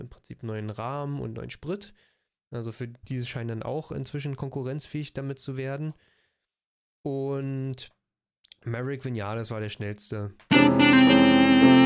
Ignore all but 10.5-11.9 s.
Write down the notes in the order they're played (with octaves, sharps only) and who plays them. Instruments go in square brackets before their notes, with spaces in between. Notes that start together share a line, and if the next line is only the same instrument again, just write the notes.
[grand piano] F2 C3 E3 G#3 C#4 [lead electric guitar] D4
[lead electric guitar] D4
C4
[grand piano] F2 C3 E3 G#3 C#4
C3 F3 A3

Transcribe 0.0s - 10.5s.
Im Prinzip neuen Rahmen und neuen Sprit. Also für diese scheinen dann auch inzwischen konkurrenzfähig damit zu werden. Und Maverick Vinales war der schnellste